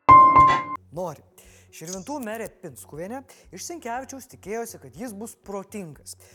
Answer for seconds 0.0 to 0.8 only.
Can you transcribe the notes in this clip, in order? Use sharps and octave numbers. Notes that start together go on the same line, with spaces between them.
C6
C6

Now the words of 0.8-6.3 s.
nori. Širvintų merė Pinskuvienė iš Sinkevičiaus tikėjosi, kad jis bus protingas.